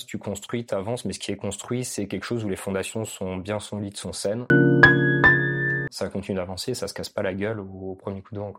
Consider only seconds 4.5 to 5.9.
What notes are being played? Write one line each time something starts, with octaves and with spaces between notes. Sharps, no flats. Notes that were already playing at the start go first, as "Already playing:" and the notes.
Already playing: C#3 F3 A#3 D4 F#6
G#6
A6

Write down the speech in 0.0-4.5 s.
Tu construis, t'avances, mais ce qui est construit, c'est quelque chose où les fondations sont bien solides, sont saines.